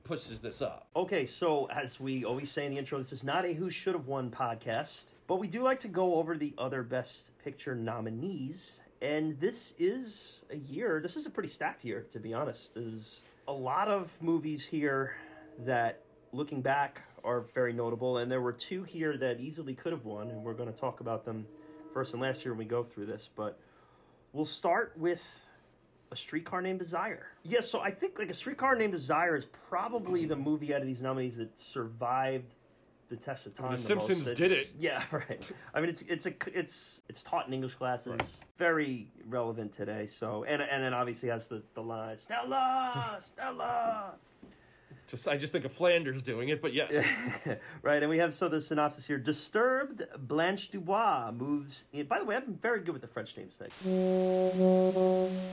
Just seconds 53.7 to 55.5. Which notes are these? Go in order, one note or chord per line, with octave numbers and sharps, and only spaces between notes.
F#3
F#3
F#3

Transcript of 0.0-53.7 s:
pushes this up. Okay, so as we always say in the intro, this is not a Who Should Have Won podcast, but we do like to go over the other Best Picture nominees. And this is a year, this is a pretty stacked year, to be honest. There's a lot of movies here that, looking back, are very notable. And there were two here that easily could have won, and we're going to talk about them first and last year when we go through this. But we'll start with a streetcar named Desire. Yeah, so I think like a streetcar named Desire is probably the movie out of these nominees that survived the test of time. The most. Simpsons It's- did it. Yeah, right. I mean, it's it's a it's it's taught in English classes. Very relevant today. So and and then obviously has the the line Stella, Stella. Just I just think of Flanders doing it, but yes, Right, and we have so the synopsis here. Disturbed, Blanche Dubois moves. In, by the way, I've been very good with the French names today.